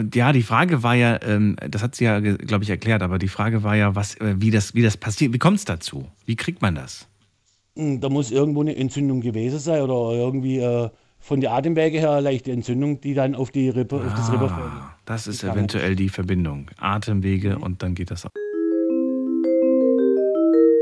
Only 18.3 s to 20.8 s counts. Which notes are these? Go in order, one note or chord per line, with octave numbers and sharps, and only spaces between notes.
G#4
E4
C5
C4
G#4
E4
C5
C4
A#4
G4
D#5
E4
A#4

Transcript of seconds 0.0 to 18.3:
Ja, die Frage war ja, ähm, das hat sie ja, glaube ich, erklärt, aber die Frage war ja, was, äh, wie, das, wie das passiert. Wie kommt es dazu? Wie kriegt man das? Hm, Da muss irgendwo eine Entzündung gewesen sein oder irgendwie äh, von der Atemwege her leichte Entzündung, die dann auf die Rippe, auf das. Ah, das ist Die kann eventuell die Verbindung. Atemwege und dann geht das.